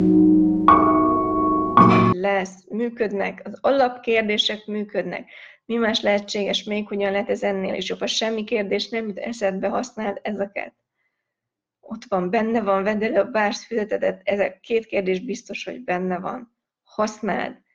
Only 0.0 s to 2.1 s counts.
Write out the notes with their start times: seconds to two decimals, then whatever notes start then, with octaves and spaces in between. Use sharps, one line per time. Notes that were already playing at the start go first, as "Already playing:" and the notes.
Already playing: G#2 F#3
0.68 C#6
1.77 A#2 F#3 C#6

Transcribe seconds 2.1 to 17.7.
lesz, működnek, az alapkérdések működnek. Mi más lehetséges, még hogyan lehet ez ennél is jobb? Ha semmi kérdés nem jut eszedbe, használd ezeket. Ott van, benne van, vedd elő a bársz füzetedet, ezek két kérdés biztos, hogy benne van. Használd